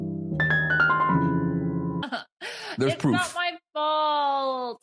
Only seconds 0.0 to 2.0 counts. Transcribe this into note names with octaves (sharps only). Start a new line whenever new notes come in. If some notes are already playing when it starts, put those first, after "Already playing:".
Already playing: G2 E3
D#2 D#3
A6
G#6
F#6
F6
C6
C6
F2 C#3 E3 B5